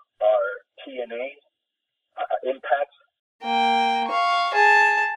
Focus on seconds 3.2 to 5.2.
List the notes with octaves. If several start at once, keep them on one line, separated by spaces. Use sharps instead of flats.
A#3 G5
F5 C#6
G#4 A5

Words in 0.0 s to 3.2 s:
are TNA's uh, impacts.